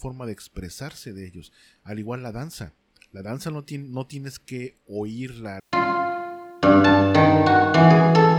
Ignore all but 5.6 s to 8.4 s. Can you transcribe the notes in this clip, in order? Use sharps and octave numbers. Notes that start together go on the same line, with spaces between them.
F4
G2
A5
D#3
F#4
E3
G#4
A4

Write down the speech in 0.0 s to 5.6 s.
forma de expresarse de ellos. Al igual la danza. La danza no, tiene, no tienes que oír la,